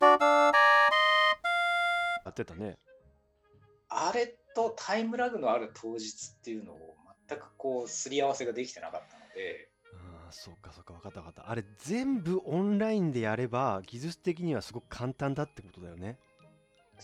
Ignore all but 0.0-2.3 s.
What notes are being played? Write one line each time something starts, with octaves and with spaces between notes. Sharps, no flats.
D4 F#4 D5
D4 F5 E6
D5 G#5 A#5
D#5 C6
F5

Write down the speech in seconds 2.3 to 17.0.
やってたね。あれとタイムラグのある当日っていうのを全くこうすり合わせができてなかったので。ああそうかそうか分かった分かった。あれ全部オンラインでやれば技術的にはすごく簡単だってことだよね。